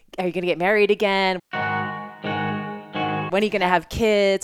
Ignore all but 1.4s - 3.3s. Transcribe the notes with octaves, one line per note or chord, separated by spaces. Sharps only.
G#2 D#3 G#3 F#4
G#2 D#3 G#3 F#4
G#2 D#3 G#3 F#4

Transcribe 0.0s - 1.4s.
are you going to get married again?